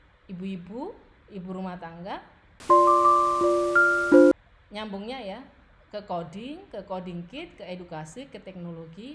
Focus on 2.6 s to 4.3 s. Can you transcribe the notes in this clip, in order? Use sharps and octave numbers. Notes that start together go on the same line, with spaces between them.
F4 D5 C6
D6
D6
F4 D5
F6
D4 F4 C5